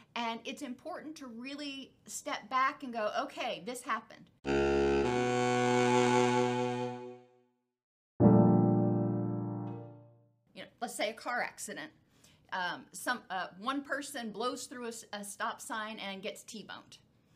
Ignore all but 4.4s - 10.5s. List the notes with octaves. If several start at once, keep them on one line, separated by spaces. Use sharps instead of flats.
C#2
B2
A#2 D3 F3 G3 A3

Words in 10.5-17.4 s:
You know, let's say a car accident. Um, some uh, one person blows through a, a stop sign and gets T-boned.